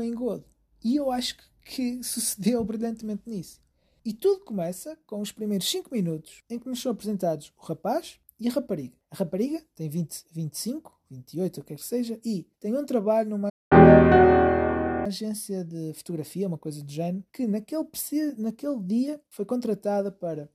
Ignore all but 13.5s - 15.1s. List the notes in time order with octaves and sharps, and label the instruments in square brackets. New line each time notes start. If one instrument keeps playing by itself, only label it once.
[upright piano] E2 B2 G#3 G4
F#4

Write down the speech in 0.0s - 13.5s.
engodo. E eu acho que, que sucedeu brilhantemente nisso. E tudo começa com os primeiros 5 minutos em que nos são apresentados o rapaz e a rapariga. A rapariga tem 20, 25 28, o que quer que seja, e tem um trabalho numa